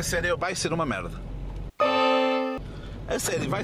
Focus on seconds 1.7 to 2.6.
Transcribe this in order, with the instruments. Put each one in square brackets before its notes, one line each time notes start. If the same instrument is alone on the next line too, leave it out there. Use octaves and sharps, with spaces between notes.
[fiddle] C4 A4 [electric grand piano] D5 D#6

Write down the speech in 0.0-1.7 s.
a série vai ser uma merda.